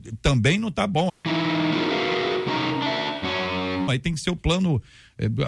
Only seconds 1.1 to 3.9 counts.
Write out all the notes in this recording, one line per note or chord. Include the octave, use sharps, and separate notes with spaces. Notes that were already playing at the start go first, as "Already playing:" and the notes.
E3 D#4 E4
B3 C#4 D#4 F4 F#4 A#4
F#4 G#4 A#4 B4 E5 F5
C3 C#4 D#4 A#4 D#5 A#5
D4 E5
F#2 C#4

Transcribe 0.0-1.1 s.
também não está bom.